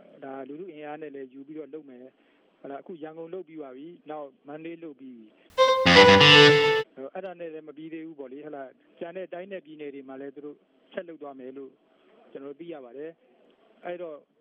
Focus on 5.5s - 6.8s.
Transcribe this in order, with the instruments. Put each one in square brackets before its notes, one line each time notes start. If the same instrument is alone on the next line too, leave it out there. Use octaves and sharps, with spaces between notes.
[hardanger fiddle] C5
[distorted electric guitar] F2
[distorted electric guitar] G2 [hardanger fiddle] B4
[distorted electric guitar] G2
D3
[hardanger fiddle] A4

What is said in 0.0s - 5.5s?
ဒါလူလူအင်အားနဲ့လည်းယူပြီးတော့လုပ်မယ်ဟလာအခုရန်ကုန်လုပ်ပြီးပါပြီနောက်မန္တလေးလုပ်ပြီး